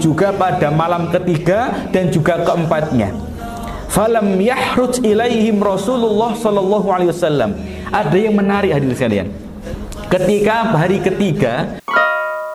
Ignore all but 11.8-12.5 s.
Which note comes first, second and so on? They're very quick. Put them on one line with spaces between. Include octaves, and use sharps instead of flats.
C#6 B5 F6 D#5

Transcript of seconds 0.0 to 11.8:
juga pada malam ketiga dan juga keempatnya. Falam yahruj ilaihim Rasulullah sallallahu alaihi wasallam. Ada yang menarik hadirin sekalian. Ketika hari ketiga